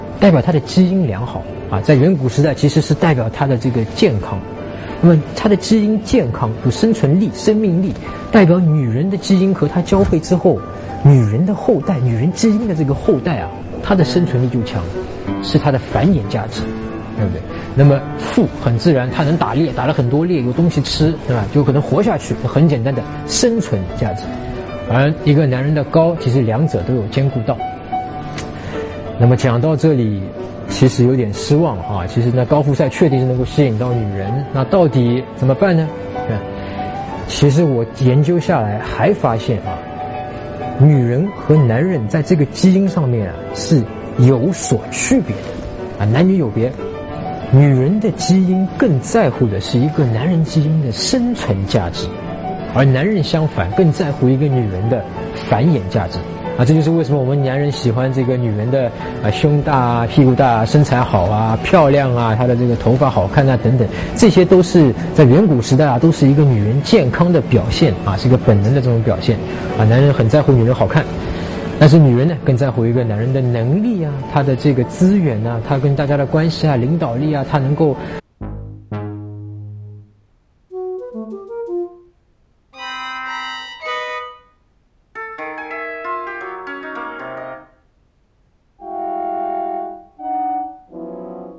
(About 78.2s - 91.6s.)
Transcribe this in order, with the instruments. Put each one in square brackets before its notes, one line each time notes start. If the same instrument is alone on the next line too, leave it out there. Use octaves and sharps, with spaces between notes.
[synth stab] G#1
G#2
[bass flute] F#4
B4
A3
G4
A#4
F4
[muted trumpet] C4 [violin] B5 D#6
[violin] A#5 B5
[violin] B4 C#7 [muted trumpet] D#5
[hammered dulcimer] A4
D#3
G#5
E5
F4
G4
F#3
C#4
D#4
A#3
C3
D#5
[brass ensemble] G3 G#3 E4 F#4 F5 G5
D4 D#4 F#5
F3 F#3 B3 C#4 E4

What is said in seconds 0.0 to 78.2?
代表他的基因良好啊，在远古时代其实是代表他的这个健康。那么他的基因健康有生存力、生命力，代表女人的基因和他交配之后，女人的后代、女人基因的这个后代啊，她的生存力就强，是她的繁衍价值，对不对？那么富很自然，他能打猎，打了很多猎，有东西吃，对吧？就可能活下去，很简单的生存价值。而一个男人的高，其实两者都有兼顾到。那么讲到这里，其实有点失望啊。其实那，高富帅确定是能够吸引到女人，那到底怎么办呢？其实我研究下来还发现啊，女人和男人在这个基因上面啊是有所区别的啊，男女有别。女人的基因更在乎的是一个男人基因的生存价值。而男人相反，更在乎一个女人的繁衍价值啊！这就是为什么我们男人喜欢这个女人的啊胸大啊、屁股大、身材好啊、漂亮啊、她的这个头发好看啊等等，这些都是在远古时代啊，都是一个女人健康的表现啊，是一个本能的这种表现啊。男人很在乎女人好看，但是女人呢，更在乎一个男人的能力啊，他的这个资源啊，他跟大家的关系啊、领导力啊，他能够。